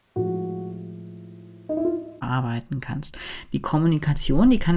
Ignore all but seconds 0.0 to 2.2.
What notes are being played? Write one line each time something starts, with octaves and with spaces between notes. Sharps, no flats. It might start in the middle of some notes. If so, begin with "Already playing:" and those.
A2 F3 G#3 F#4
D#4
E4
F4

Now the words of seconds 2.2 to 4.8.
arbeiten kannst. Die Kommunikation, die kann